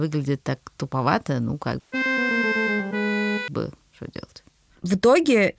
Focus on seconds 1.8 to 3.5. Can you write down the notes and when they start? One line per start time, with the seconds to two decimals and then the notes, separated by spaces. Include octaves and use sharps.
1.94 C4 C5
2.06 C4
2.18 B3
2.31 A#3
2.43 A3
2.55 A3
2.68 G#3
2.79 G3
2.92 G#3 B4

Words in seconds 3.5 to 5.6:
бы, что делать? В итоге